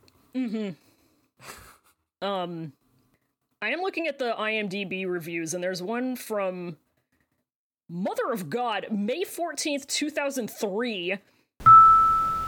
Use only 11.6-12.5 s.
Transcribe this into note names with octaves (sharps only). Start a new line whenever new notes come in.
E6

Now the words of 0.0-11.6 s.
Mhm. Um, I am looking at the IMDb reviews, and there's one from Mother of God, May 14th, 2003.